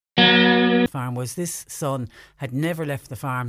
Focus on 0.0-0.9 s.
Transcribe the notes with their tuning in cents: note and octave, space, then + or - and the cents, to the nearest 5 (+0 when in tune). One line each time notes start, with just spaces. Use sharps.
F#3 +0 B3 -45